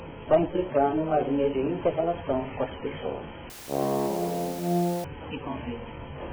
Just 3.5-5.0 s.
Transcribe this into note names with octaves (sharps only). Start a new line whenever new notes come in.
C#2
F2
F3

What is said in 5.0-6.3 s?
E conflitos.